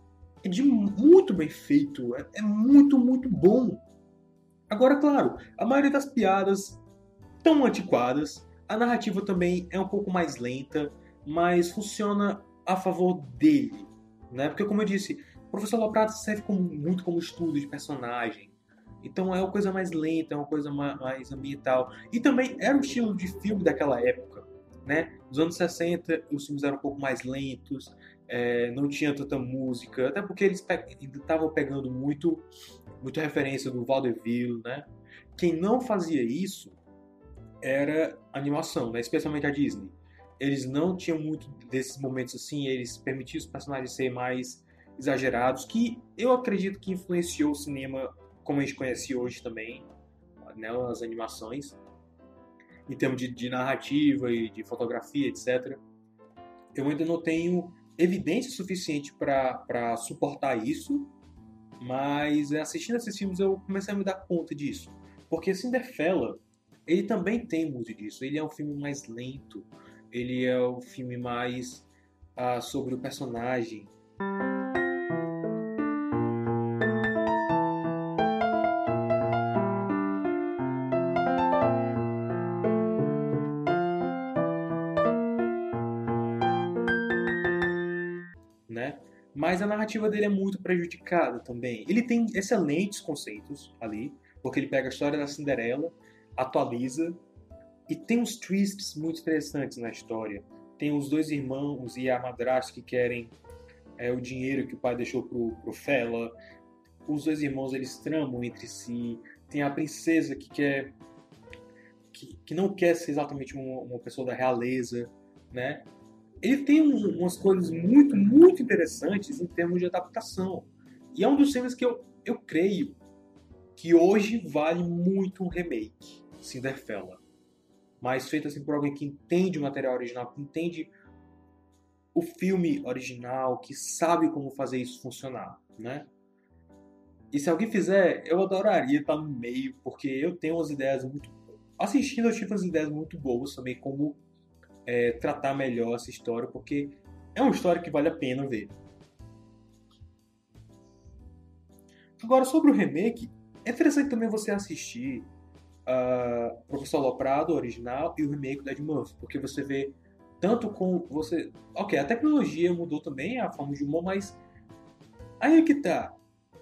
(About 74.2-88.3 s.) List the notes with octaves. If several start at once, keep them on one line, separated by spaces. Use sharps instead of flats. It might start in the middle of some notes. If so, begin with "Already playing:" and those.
Already playing: G3 A6
C4
F4 A#6
E3
A3
D4
A#2
A#2
A3 A6
A6
E4
A#5
E3 A5
E3
A3 G5
F5
E4
F5
A#2 E5
E5
A#2
F5
G3 E5
D4
F4
C3
F3 E5
F5
C4
A5
D5
A#2 E5
A#2
F3
A3
D3
D3
F3 F5
C4
E3 D5
E3
D5
A#3 E5
F4
A#2
A#2
F3 G5
A#3
G6
F3 A6
A#6
F3 A6
A6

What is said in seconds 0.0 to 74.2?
É de muito bem feito. É, é muito, muito bom. Agora, claro, a maioria das piadas tão antiquadas. A narrativa também é um pouco mais lenta, mas funciona a favor dele né? Porque, como eu disse, o Professor Loprado serve como, muito como estudo de personagem. Então é uma coisa mais lenta, é uma coisa mais ambiental. E também era o estilo de filme daquela época. Né? Nos anos 60, os filmes eram um pouco mais lentos, é, não tinha tanta música, até porque eles estavam pegando muito, muita referência do vaudeville. Né? Quem não fazia isso era animação, né? especialmente a Disney eles não tinham muito desses momentos assim, eles permitiam os personagens serem mais exagerados, que eu acredito que influenciou o cinema como a gente conhece hoje também, né, as animações, em termos de, de narrativa e de fotografia, etc. Eu ainda não tenho evidência suficiente para suportar isso, mas assistindo esses filmes eu comecei a me dar conta disso. Porque Cinderella, ele também tem muito disso. Ele é um filme mais lento, ele é o filme mais ah, sobre o personagem,